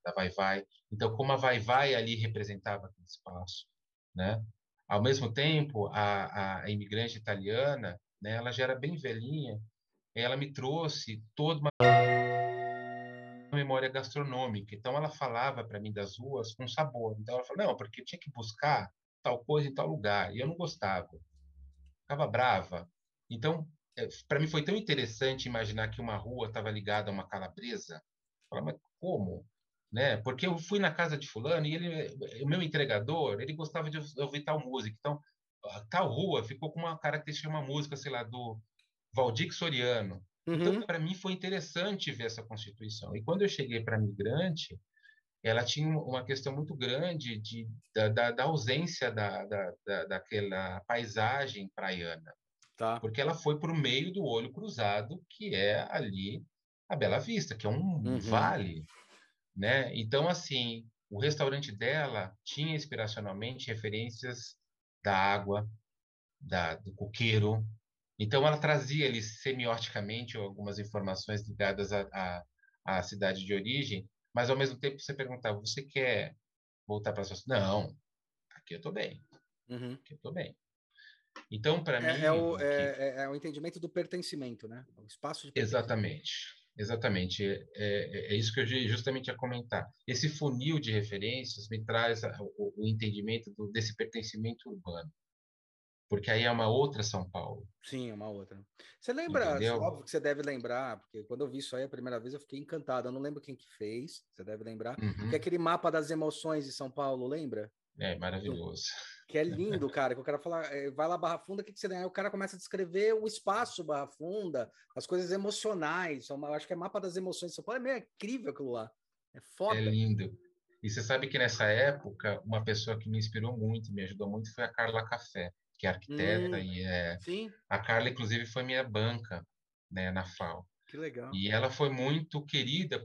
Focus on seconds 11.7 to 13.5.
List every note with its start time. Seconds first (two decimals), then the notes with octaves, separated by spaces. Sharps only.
11.80 B2 F5 A#6